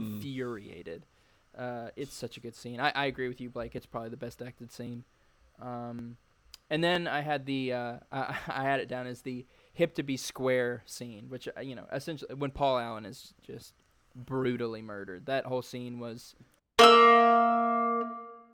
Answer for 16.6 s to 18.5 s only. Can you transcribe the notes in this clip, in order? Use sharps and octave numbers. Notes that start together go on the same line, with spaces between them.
A#3 E5 E6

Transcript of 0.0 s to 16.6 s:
infuriated. Uh, it's such a good scene. I, I agree with you blake. It's probably the best acted scene. Um, and then I had the uh, I, I had it down as the hip to be square scene, which uh, you know essentially when Paul Allen is just brutally murdered. That whole scene was